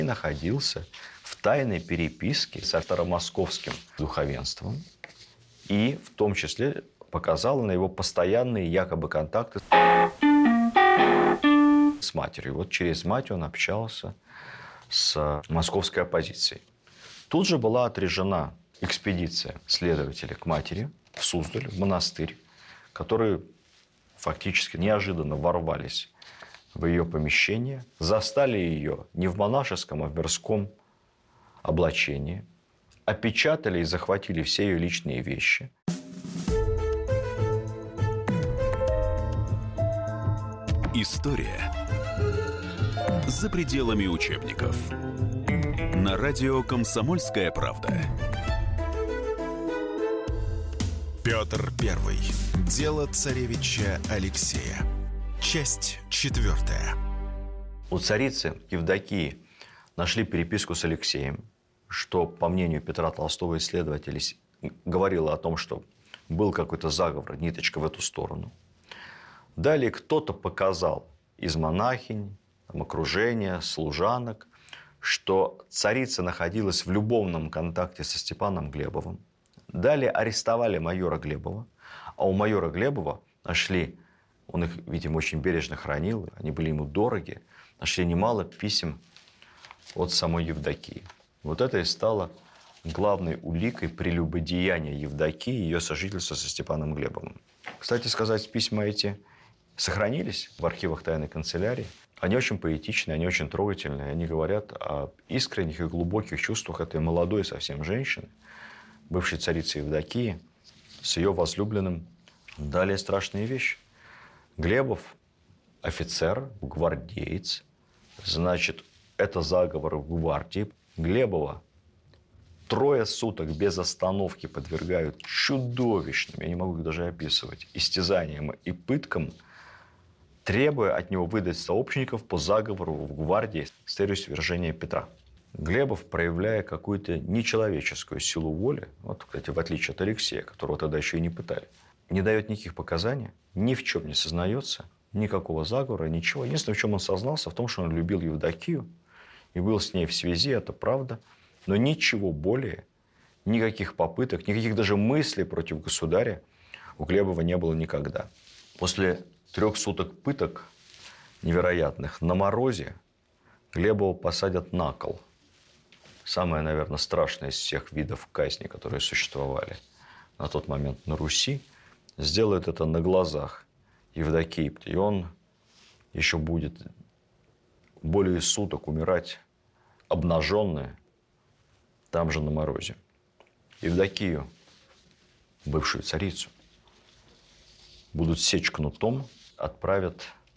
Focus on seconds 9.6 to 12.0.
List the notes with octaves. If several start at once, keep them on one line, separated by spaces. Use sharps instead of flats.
F3 G#4 C5 C#5 G#5 A#5
D4
A#3
F#4 F#5 G5
D#3 G3 B3 F4 G#4 G5
D4